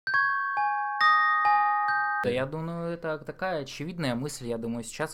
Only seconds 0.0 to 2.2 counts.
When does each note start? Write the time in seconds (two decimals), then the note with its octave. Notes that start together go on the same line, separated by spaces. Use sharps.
0.07 G6
0.14 C#6 G#6
0.57 G#5
1.01 D#6 A#6
1.45 G#5
1.88 G6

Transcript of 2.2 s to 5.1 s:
Да, я думаю, это такая очевидная мысль, я думаю, сейчас.